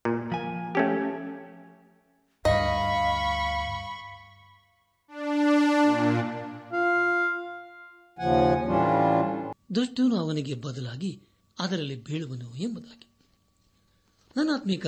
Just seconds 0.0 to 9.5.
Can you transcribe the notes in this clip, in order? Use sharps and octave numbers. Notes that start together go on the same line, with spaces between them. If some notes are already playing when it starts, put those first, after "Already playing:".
A#2
F3 G#5
A3 C#4 G4
D2 G2 D#5 F5 B5 C#6
D4
A#2
F4 F5
D#2 C#3 F3 F#5 G#5
A2 E3 G3 C#4 D4 F4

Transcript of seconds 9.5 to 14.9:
ದುಷ್ಟನು ಅವನಿಗೆ ಬದಲಾಗಿ ಅದರಲ್ಲಿ ಬೀಳುವನು ಎಂಬುದಾಗಿ. ನನ್ನಾತ್ಮಿಕ